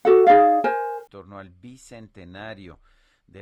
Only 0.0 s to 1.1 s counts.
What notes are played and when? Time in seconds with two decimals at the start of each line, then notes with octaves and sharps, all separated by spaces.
0.05 F#4 A4 F#5
0.27 D#4 G#4 D5 F5
0.64 A#4 C5 G#5